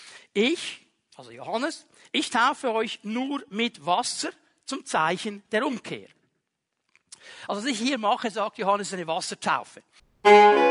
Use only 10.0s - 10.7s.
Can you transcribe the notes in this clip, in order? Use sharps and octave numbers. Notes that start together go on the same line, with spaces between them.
G#3
C#4 F4 B4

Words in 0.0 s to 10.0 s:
Ich, also Johannes, ich taufe euch nur mit Wasser zum Zeichen der Umkehr. Also was ich hier mache, sagt Johannes, eine Wassertaufe.